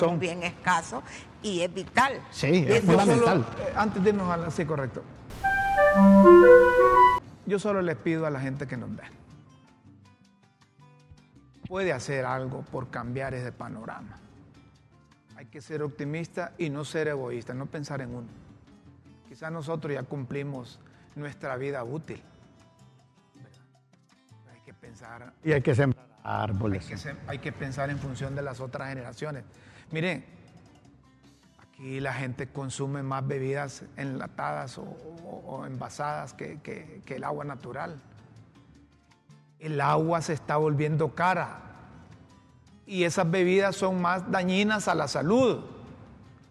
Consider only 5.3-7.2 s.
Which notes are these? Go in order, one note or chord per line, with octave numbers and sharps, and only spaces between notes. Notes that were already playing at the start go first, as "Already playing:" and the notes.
G5
D5
G3
F4
B4
B4
F#4
B5